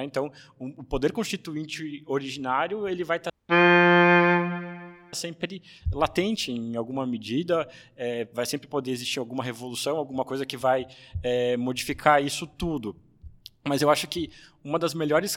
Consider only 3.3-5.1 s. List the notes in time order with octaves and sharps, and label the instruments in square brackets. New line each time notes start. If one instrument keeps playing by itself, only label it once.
[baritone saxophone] F3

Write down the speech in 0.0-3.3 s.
Então, o, poder constituinte originário ele vai estar